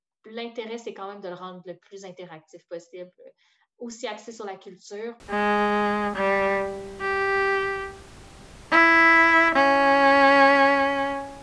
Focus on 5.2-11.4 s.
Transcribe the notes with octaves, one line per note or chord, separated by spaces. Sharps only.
G#3
G3
G4
E4
C#4